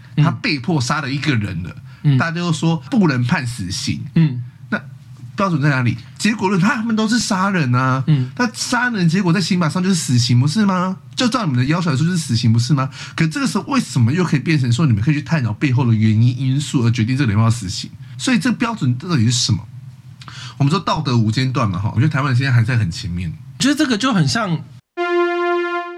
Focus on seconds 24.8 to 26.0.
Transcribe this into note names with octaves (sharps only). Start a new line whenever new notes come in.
F4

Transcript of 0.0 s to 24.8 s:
他被迫杀了一个人了，嗯，大家都说不能判死刑，嗯，那标准在哪里？结果论他们都是杀人啊，嗯，他杀人结果在刑法上就是死刑，不是吗？就照你们的要求来说就是死刑，不是吗？可这个时候为什么又可以变成说你们可以去探讨背后的原因因素而决定这个人要死刑？所以这个标准到底是什么？我们说道德无间断嘛，哈，我觉得台湾现在还在很前面，觉得这个就很像。